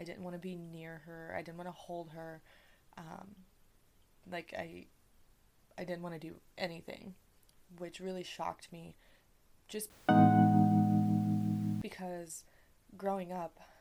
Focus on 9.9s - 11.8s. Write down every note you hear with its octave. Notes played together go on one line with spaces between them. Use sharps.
A2 E3 G#3 B3 D#4 F#5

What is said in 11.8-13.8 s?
because growing up,